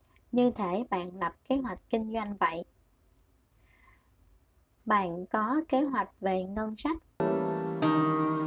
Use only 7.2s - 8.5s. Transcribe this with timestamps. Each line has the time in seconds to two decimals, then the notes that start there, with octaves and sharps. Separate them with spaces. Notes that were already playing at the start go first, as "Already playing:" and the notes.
Already playing: E3 G3 A3 A#3 C#4
7.82 D#3